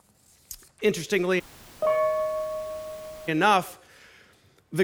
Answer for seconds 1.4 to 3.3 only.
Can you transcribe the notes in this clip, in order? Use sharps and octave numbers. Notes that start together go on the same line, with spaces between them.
D#5 C#6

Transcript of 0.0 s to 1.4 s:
Interestingly